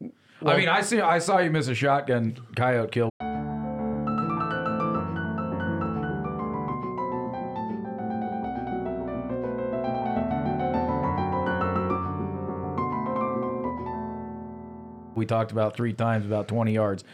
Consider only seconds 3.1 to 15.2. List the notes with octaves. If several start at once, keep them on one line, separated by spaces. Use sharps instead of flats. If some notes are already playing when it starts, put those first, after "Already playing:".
D2 F#5
D3
A3
C4
D2
D3
A2 E6
E3 E6
D6
A3 E6
C4 F#6
A2 E6
E3 D6
F#2 E6
E3
F#6
A3
C4 E6
F#2
F#6
E3
D2 E6
D3
F#6
G3
B3 D6
D2 C6
D3 B5
B2 C6
F#3 C6
C4 B5
B2 A5
B2
G5
F#3
A2 A5
G3 A5
C4 G5
A2 F#5
A2 G5
F#5
G3 G5
C2 F#5
B2 G5
F#3 F#5
C2 E5
C2
D5
B2
B2 C5
A3 B4
C4 C5
B2 E5
G5
B2
G5
A3 F#5
E2 E5
D3 F#5
F#3 G5
C4 F#5
E2 A5
D3 B5
F#2 B5
F#3 G5
C4 B5
F#2 F#6
F#2 E6
F#3 E6
F#2 D6
D3
G3
C4
F#2
D3
B2 C6
A3 B5
C4 C6
C6
B2 D6
B2
C6
A3
E2 B5
B2 B5
A5
A3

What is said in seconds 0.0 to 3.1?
I mean, I see. I saw you miss a shotgun coyote kill.